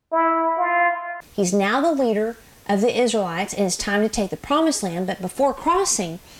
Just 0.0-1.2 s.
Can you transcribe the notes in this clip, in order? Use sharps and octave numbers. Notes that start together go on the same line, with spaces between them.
E4
F4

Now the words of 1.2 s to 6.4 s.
He's now the leader of the Israelites, and it's time to take the promised land. But before crossing,